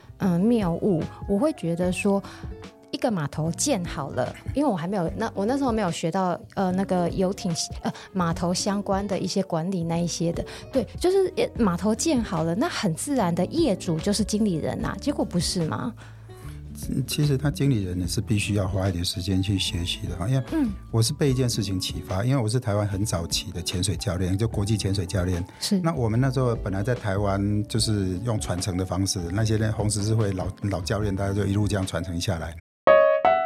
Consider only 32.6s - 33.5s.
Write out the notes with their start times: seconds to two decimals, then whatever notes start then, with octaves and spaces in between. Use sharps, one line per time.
32.87 C#5 D#5
33.25 E5 F#5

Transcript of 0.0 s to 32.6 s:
嗯、呃、谬误，我会觉得说一个码头建好了，因为我还没有那我那时候没有学到呃那个游艇呃码头相关的一些管理那一些的，对，就是码头建好了，那很自然的业主就是经理人呐、啊，结果不是吗？其实他经理人也是必须要花一点时间去学习的，因为我是被一件事情启发，因为我是台湾很早期的潜水教练，就国际潜水教练。是。那我们那时候本来在台湾就是用传承的方式，那些呢红十字会老老教练，大家就一路这样传承下来。